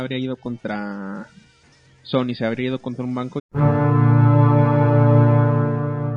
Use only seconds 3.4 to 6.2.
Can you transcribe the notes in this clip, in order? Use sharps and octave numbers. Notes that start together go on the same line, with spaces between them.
A#2 D3